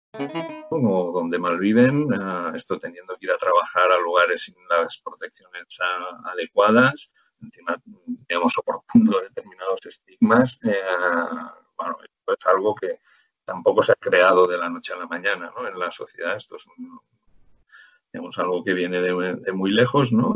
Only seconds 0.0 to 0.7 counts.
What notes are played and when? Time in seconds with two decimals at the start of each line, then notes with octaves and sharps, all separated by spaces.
0.14 A3
0.19 C#3 B3
0.29 D#4
0.34 E3
0.39 E4
0.49 D#4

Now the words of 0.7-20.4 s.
O donde malviven, uh, esto teniendo que ir a trabajar a lugares sin las protecciones uh, adecuadas, encima, digamos, soportando determinados estigmas. Eh, bueno, esto es algo que tampoco se ha creado de la noche a la mañana, ¿no? En la sociedad esto es un, digamos, algo que viene de, muy lejos, ¿no?